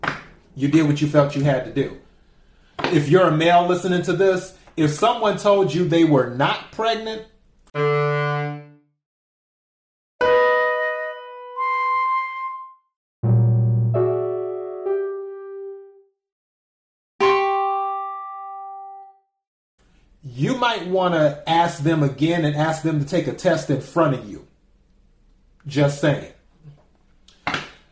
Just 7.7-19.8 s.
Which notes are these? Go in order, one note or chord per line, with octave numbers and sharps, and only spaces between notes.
D3
B4 D#5
C6
A#2 F#3 G3
F#4 G#4 D5 E5
G4
G4 C6 C#6